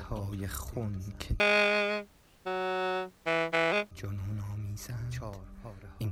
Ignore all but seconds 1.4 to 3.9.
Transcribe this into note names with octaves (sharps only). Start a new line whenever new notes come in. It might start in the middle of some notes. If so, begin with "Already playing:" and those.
Already playing: G#3
F#3
E3
E3
G#3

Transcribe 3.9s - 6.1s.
جنون آمیزند. این